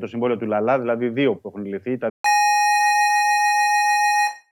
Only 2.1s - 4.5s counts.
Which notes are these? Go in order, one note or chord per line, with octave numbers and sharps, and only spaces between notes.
G#5 A#6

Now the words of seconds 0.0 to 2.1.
το συμβόλαιο του Λαλά, δηλαδή δύο που έχουν λυθεί. Τα